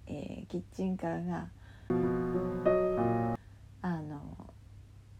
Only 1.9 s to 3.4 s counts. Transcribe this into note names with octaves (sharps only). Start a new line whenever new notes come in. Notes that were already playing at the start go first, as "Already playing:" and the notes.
Already playing: B2 F3
B2
F#3
F#3 D#5
A#2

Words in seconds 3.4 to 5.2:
あの